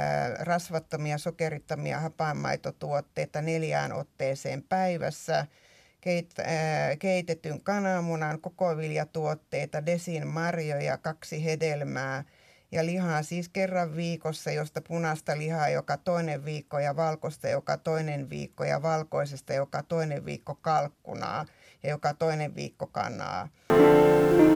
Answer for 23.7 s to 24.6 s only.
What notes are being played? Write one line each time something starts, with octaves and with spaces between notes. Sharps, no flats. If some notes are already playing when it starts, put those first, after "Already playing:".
Already playing: D3 F3 A3 C4
D4
F4
D#4